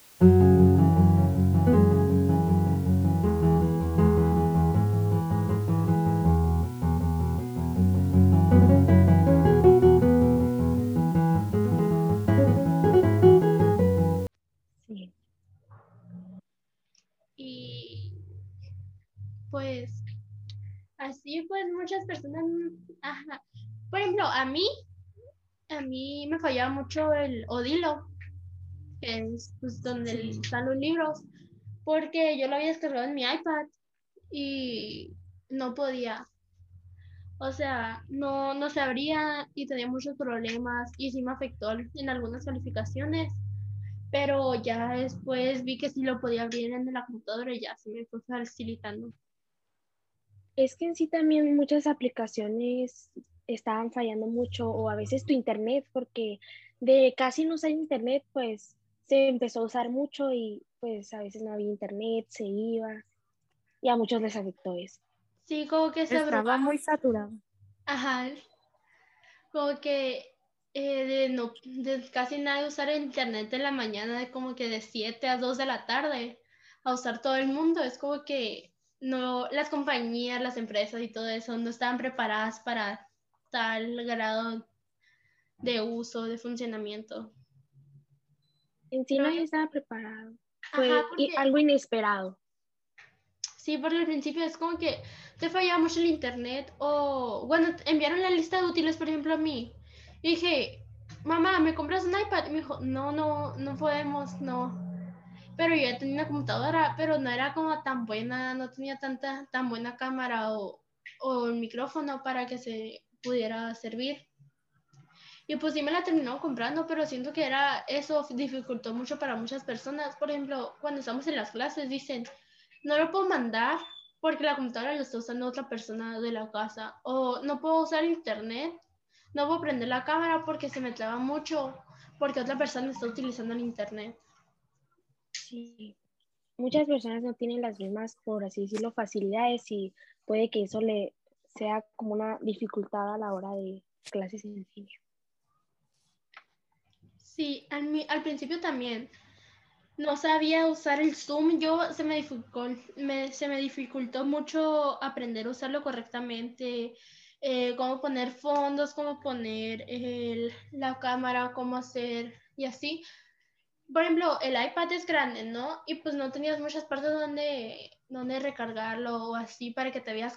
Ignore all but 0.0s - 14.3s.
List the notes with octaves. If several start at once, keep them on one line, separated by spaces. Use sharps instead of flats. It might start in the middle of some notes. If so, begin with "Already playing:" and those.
F#2 F#3
C#3
F#2
E3
F#2
C#3
F#2
E3
B3
F#2 G#3
C#3
F#2
E3
F#2
C#3
F#2
E3
E2 G#3
E3
E3
E2
E2 G#3
E3
E3
E2
G#2
E3
E3
G#2
G#2 G#3
E3
E3
G#2
E2
B2
B2
E2
E2
B2
B2
E2
F#2
C#3
F#2
E3
F#2 B3
B3
C#3 C#4
F#2 E4
E3 E4
E2 C#4
B2 G#4
B2 F#4
E2 F#4
E2 B3
B2
B2
E2
G#2
E3
E3
G#2
G#2 G#3
B3
E3
G#3
E3
G#2
G#2 E4
C#4
E3 B3
C#4
E3
G#2 G#4
F#4
G#2 E4
E3 F#4
E3 G#4
G#2 G#4
F#2 B4
E3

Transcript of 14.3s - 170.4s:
Sí. Y pues así pues muchas personas, ajá. Por ejemplo, a mí a mí me fallaba mucho el Odilo, que es pues, donde están los libros, porque yo lo había descargado en mi iPad y no podía. O sea, no, no se abría y tenía muchos problemas y sí me afectó en algunas calificaciones. Pero ya después vi que sí lo podía abrir en la computadora y ya se me fue facilitando. Es que en sí también muchas aplicaciones estaban fallando mucho o a veces tu internet, porque de casi no usar internet, pues se empezó a usar mucho y pues a veces no había internet, se iba y a muchos les afectó eso. Sí, como que se Estaba muy saturado. Ajá. Como que eh, de, no, de casi nada usar el internet en la mañana, de como que de 7 a 2 de la tarde, a usar todo el mundo, es como que no, las compañías, las empresas y todo eso no estaban preparadas para tal grado de uso, de funcionamiento. En sí nadie estaba preparado. Fue algo inesperado. Sí, porque al principio es como que te fallaba mucho el internet o, bueno, enviaron la lista de útiles, por ejemplo, a mí. Y dije, mamá, ¿me compras un iPad? Y me dijo, no, no, no podemos, no. Pero yo ya tenía una computadora, pero no era como tan buena, no tenía tanta, tan buena cámara o, o el micrófono para que se pudiera servir. Y pues sí me la terminó comprando, pero siento que era eso dificultó mucho para muchas personas. Por ejemplo, cuando estamos en las clases dicen, no lo puedo mandar porque la computadora lo está usando otra persona de la casa. O no puedo usar internet, no puedo prender la cámara porque se me traba mucho, porque otra persona está utilizando el internet. Sí, muchas personas no tienen las mismas, por así decirlo, facilidades y puede que eso le sea como una dificultad a la hora de clases en línea. Sí, al, al principio también no sabía usar el Zoom. Yo se me dificultó, me, se me dificultó mucho aprender a usarlo correctamente, eh, cómo poner fondos, cómo poner la cámara, cómo hacer y así. Por ejemplo, el iPad es grande, ¿no? Y pues no tenías muchas partes donde, donde recargarlo o así para que te veas